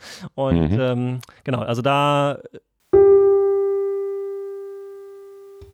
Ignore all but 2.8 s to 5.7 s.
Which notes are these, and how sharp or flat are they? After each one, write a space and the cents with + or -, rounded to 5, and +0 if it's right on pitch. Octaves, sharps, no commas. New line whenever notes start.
G4 +15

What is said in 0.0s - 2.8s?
und mhm. ähm, genau, also da